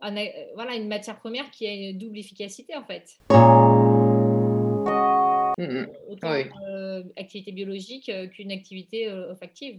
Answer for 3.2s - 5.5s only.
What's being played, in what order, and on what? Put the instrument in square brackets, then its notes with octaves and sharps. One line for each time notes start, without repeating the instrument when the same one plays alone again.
[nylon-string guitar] A#2 C#5 [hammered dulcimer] C#3 G#3 D#4
[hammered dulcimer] F#4 D#5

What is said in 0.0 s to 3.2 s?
voilà, une matière première qui a une double efficacité en fait.